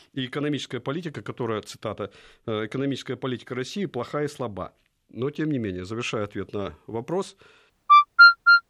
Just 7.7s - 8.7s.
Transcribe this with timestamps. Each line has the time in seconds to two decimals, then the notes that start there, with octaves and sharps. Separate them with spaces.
7.90 D6
8.19 F6
8.47 F6